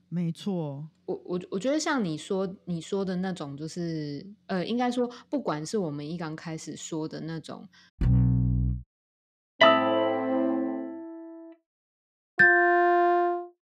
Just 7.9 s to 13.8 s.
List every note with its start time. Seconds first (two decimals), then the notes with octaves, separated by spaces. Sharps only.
8.01 B1 C4
9.61 A2 C4 E4 E5 A5 B5 D#6 E6
12.39 F4 G6 A6